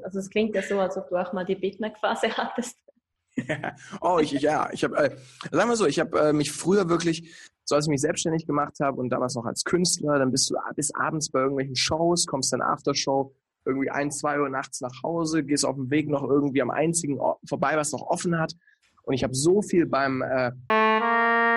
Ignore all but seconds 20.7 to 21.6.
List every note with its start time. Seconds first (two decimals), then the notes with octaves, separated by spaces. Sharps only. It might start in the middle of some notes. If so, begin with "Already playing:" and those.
Already playing: A3
21.00 A#3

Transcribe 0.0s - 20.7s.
Also es klingt ja so, als ob du auch mal die Big Mac Phase hattest. oh, ich, ja, ich habe, äh, sagen wir so, ich habe äh, mich früher wirklich, so als ich mich selbstständig gemacht habe und damals noch als Künstler, dann bist du bis abends bei irgendwelchen Shows, kommst dann Aftershow irgendwie ein, zwei Uhr nachts nach Hause, gehst auf dem Weg noch irgendwie am einzigen Ort vorbei, was noch offen hat. Und ich habe so viel beim äh,